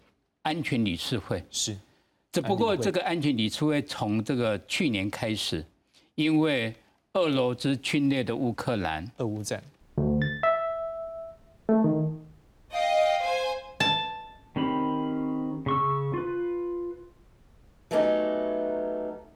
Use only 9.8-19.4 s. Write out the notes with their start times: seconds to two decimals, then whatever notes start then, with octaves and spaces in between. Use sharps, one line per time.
9.98 D2
10.22 A6
10.43 E5
11.69 A3
11.84 D#3
12.72 D#5 F5 G5
13.22 C5 G#5
13.80 A5
14.56 D#3 C4 C#4 G4 B5
15.66 C#3 C#6 E6
16.14 F4 B4
17.91 F#3 A3 B3 C#4 D#4 G4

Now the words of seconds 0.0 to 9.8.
安全理事会。是。只不过这个安全理事会从这个去年开始，因为俄罗斯侵略的乌克兰，俄乌战，